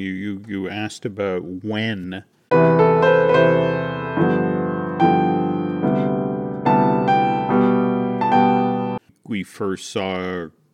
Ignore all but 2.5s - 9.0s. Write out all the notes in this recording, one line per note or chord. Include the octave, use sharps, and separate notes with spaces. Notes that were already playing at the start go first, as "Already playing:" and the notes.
E2 C3 E3 B4
A4
C5
B4
B4
E2 C3 E3 C5
G2 D3 F3 B3
G2 D3 F3 B3 G5
D2 C3 G3 B3
D2 C3 G3 B3 A5
G5
B2 G3 B3
A5
B2 G3 B3 G5